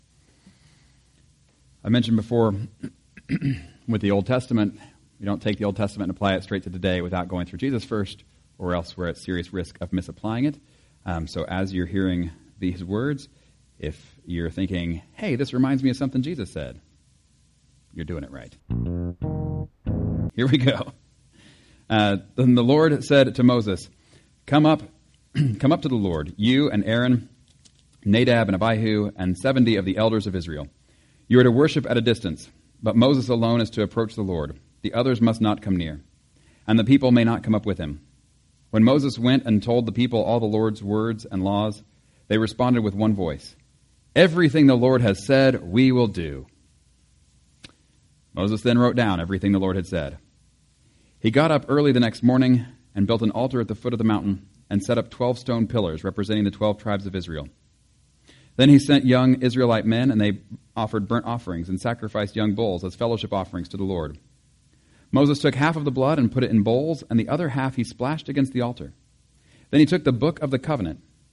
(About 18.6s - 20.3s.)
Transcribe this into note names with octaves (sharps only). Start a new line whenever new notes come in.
A#1
F2
F1 D#3
A1 E2 G#2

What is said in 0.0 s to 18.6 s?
I mentioned before with the Old Testament, we don't take the Old Testament and apply it straight to today without going through Jesus first, or else we're at serious risk of misapplying it. Um, so as you're hearing these words, if you're thinking, hey, this reminds me of something Jesus said, you're doing it right.